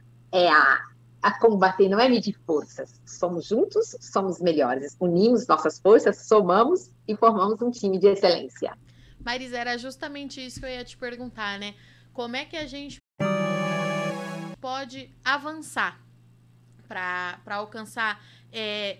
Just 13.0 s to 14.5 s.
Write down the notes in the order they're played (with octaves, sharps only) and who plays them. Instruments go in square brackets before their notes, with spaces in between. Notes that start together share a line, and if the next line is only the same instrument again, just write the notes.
[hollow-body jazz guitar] D#3 F#3 [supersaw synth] E3 C#5 G#5 [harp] G3 D#6 [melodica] D5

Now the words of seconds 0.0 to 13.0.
é a a combater, não é medir forças. Somos juntos, somos melhores. Unimos nossas forças, somamos e formamos um time de excelência. Marisa, era justamente isso que eu ia te perguntar, né? Como é que a gente